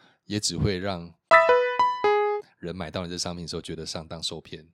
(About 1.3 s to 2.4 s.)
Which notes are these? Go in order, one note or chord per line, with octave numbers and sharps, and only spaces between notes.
E5 B5 D#6 E6 A6 B6
B4
B5
G#4